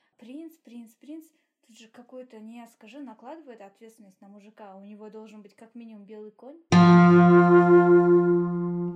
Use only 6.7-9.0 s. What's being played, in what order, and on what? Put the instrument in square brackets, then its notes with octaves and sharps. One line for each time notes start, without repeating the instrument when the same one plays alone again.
[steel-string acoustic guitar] F3 [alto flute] F4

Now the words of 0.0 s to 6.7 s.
принц, принц, принц, тут же какой-то, не скажи, накладывает ответственность на мужика. У него должен быть как минимум белый конь.